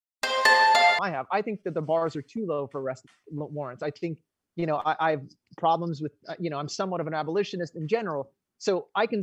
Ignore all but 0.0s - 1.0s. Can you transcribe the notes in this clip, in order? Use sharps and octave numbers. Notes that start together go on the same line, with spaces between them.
C5
A5
F5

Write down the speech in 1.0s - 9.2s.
I have. I think that the bars are too low for arrest warrants. I think, you know, I, I have problems with, uh, you know, I'm somewhat of an abolitionist in general, so I can